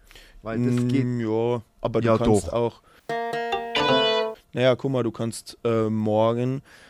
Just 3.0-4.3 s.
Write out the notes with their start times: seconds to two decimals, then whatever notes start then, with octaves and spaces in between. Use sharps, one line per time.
3.09 A#3
3.33 A#3
3.53 G4
3.76 D3 D4 B4 D5 A#5
3.89 C3 A3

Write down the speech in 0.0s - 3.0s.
Weil das Mm, geht. Ja, aber du Ja, kannst doch. auch,